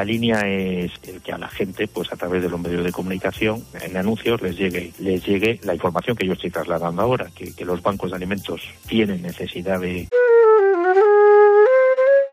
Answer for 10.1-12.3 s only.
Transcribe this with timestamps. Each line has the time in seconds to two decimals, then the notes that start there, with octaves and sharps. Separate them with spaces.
10.12 B4
10.27 A#4
10.43 A4
10.58 G4
10.74 F4
10.84 F#4
10.94 G4
11.00 A4
11.04 G#4
11.65 C5
11.96 C5
12.06 C#5